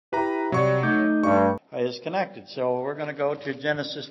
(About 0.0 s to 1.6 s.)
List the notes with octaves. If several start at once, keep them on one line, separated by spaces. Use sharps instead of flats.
E4 G4 B4 A#5
C3 F#3 G3 C#6
A3 D#4 D6 G6
G2 C#6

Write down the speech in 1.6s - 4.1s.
is connected. So we're going to go to Genesis